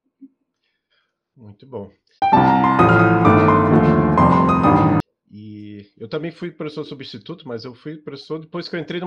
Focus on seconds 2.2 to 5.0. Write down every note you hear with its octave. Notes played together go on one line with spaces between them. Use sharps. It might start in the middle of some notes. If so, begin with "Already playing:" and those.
G5
C2 C3 G3 A5
A#5
C6
A1 A2 F3 A3 D#6
F6
D#6
G1 G2 D#3 A3 D6
C6
D#2 D3 F3 A3
F1 F2 C3 G3 C6
C6
D#6
A1 G2 D#3 G3 D#6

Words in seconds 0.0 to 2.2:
Muito bom.